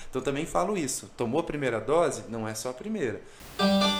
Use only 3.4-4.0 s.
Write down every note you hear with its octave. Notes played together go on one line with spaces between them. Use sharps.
G3 G4
D4 D5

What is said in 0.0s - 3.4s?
Então também falo isso. Tomou a primeira dose? Não é só a primeira.